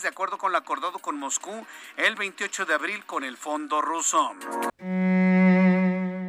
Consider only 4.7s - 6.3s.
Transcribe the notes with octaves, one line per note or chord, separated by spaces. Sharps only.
F#3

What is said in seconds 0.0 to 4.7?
de acuerdo con lo acordado con Moscú el 28 de abril con el fondo ruso.